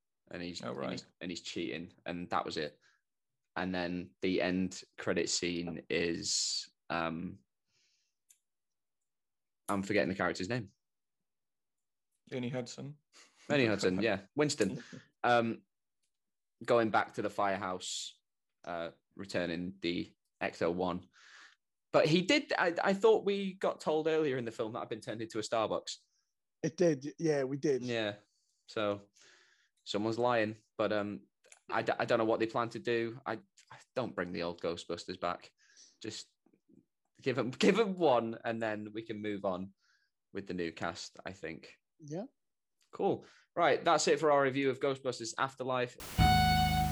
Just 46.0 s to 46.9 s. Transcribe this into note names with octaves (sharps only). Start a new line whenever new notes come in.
G#1 D#2 F#5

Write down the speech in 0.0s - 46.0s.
and he's, Oh, and right. he's and he's cheating, and that was it. And then the end credit scene is um, I'm forgetting the character's name. Ernie Hudson. Ernie Hudson, yeah, Winston. Um, going back to the firehouse, uh, returning the Ecto One. But he did. I, I thought we got told earlier in the film that I've been turned into a Starbucks. It did. Yeah, we did. Yeah. So someone's lying, but um, I, d- I don't know what they plan to do. I, I don't bring the old Ghostbusters back. Just give them give them one, and then we can move on with the new cast. I think. Yeah. Cool. Right, that's it for our review of Ghostbusters Afterlife.